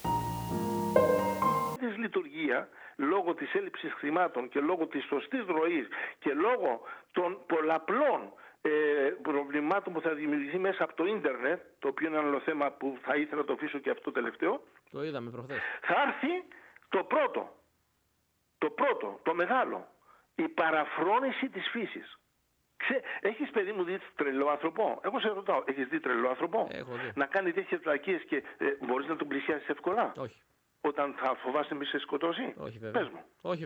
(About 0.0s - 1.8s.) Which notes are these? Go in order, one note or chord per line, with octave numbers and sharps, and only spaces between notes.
A#1 A#5
G#2 F3 A#3
G2 C5
A#5
D#3 A#3 C6